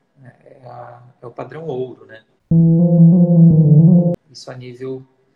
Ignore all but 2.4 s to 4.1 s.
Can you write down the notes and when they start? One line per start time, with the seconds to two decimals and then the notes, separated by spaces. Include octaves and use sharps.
2.51 E3
2.79 F3
2.98 E3
3.12 F#3
3.17 F3
3.36 E3
3.51 D#3
3.65 D3
3.79 E3
3.88 F#3
3.93 F3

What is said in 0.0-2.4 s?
Né? É, a, é, o padrão ouro, né?